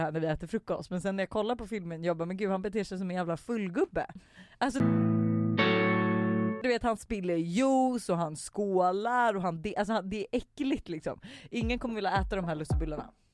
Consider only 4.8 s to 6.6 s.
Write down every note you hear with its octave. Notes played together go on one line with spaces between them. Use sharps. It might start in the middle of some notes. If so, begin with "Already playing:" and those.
Already playing: A2 E3 B3
A2 F#3 A3 A4 C#5